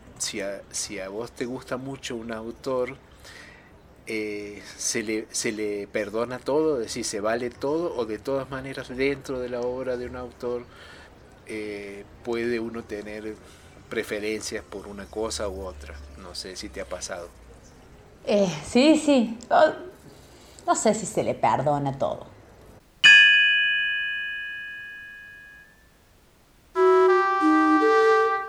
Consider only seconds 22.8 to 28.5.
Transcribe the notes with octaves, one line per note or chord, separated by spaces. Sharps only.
G#6 A6 D#7 F#7
E4 F#4
G4
D#4
A4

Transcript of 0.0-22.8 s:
si a, si a vos te gusta mucho un autor, eh, se, le, se le perdona todo, es decir, se vale todo, o de todas maneras dentro de la obra de un autor eh, puede uno tener preferencias por una cosa u otra. No sé si te ha pasado. Eh, sí, sí. no sé si se le perdona todo.